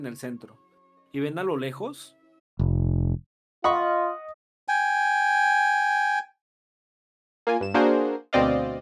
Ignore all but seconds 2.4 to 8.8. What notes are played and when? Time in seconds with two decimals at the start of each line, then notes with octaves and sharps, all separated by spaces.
2.59 F1
3.64 F4 D#5 F#5 B5 C#6
4.68 G5 G#5
7.47 A#3 F4 G#5
7.60 G2 E7
7.74 A#3 D4 F#4 G#4 A#4 C5
8.33 D2 B2 C4 D5 D#5 F5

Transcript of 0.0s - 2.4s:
el centro y ven a lo lejos